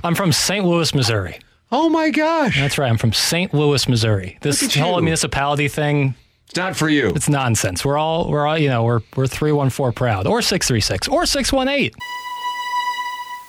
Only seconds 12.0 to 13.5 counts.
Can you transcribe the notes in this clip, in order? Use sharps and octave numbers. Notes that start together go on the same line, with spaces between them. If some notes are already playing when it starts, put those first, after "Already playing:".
Already playing: B5
B5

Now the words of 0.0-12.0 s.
I'm from St. Louis, Missouri. oh my gosh. That's right. I'm from St. Louis, Missouri. This whole you. municipality thing, It's not for you. it's nonsense. We're all we're all you know we're we're three one four proud or six three six or six one eight.